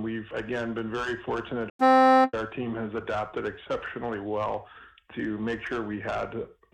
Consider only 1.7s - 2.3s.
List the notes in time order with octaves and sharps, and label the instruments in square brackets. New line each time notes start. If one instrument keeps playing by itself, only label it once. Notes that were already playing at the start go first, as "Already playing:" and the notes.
[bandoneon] C4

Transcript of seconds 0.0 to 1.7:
We've again been very fortunate.